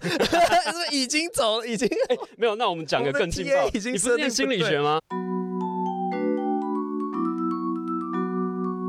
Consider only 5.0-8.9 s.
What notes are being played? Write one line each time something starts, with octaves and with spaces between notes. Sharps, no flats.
F#3 B3 F#4 B5
A5
G5
A3 D4 F#4 B4
G5
B5
C#6
C#6
F#3 B3 E4 D6
E6
E6
C#6
E6
E6
D6
F#3 B3 F#4
C#6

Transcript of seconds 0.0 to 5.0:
是不是已经走？已经、 欸、没有？那我们讲个更劲爆。已经你不是念心理学吗？